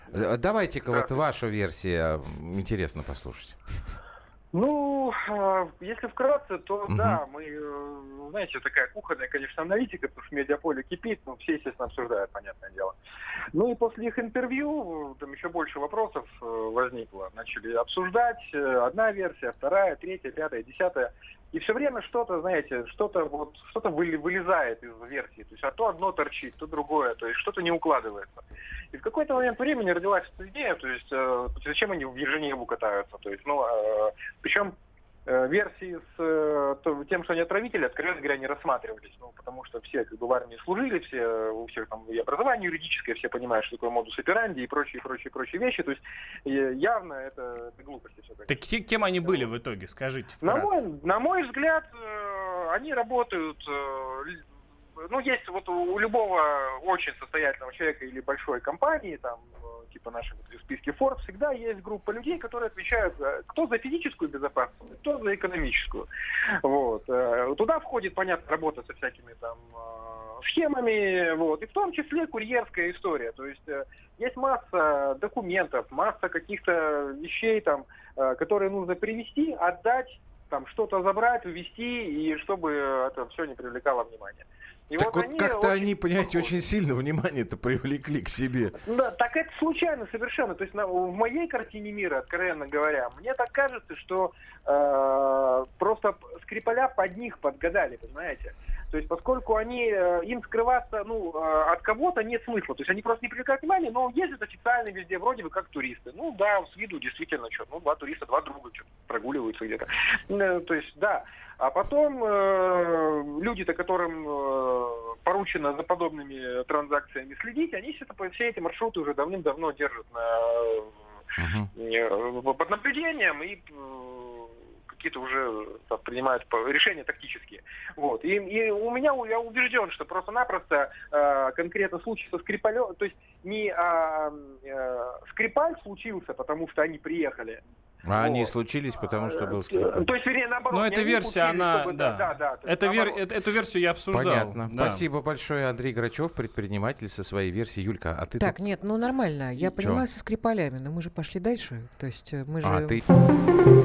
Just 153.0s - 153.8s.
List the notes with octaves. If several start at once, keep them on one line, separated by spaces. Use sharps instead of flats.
F3 C4
C3
D4
F4
F4
C3 G4